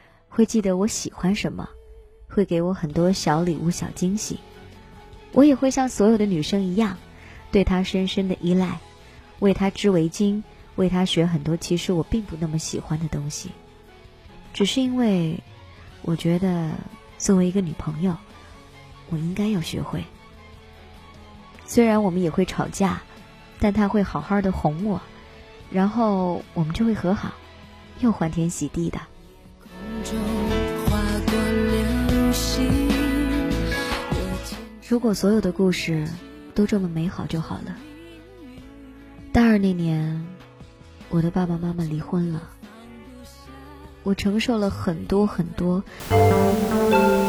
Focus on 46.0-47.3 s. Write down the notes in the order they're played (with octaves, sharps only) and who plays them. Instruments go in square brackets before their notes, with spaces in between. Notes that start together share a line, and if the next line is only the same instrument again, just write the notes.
[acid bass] G2 [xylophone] A4 F5 A5
[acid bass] G3
A3
A3
[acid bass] G3 [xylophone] C5 A5 F6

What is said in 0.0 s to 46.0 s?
会记得我喜欢什么，会给我很多小礼物、小惊喜。我也会像所有的女生一样，对他深深的依赖，为他织围巾。为他学很多其实我并不那么喜欢的东西，只是因为我觉得作为一个女朋友，我应该要学会。虽然我们也会吵架，但他会好好的哄我，然后我们就会和好，又欢天喜地的。如果所有的故事都这么美好就好了。大二那年。我的爸爸妈妈离婚了，我承受了很多很多，